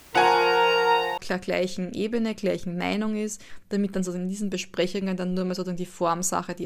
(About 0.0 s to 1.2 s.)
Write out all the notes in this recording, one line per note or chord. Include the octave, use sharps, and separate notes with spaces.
F3 A#4 C5 F#5 G#5 A#5 C#6